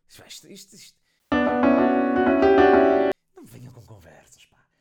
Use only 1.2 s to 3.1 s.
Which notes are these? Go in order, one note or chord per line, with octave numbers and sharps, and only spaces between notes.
B3 D4
B3 D4
C#4 E4
D4 F#4
F#4
C#4 E4
E4 G4
D4 F#4
C#4 E4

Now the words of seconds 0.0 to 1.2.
Isto, isto- isto-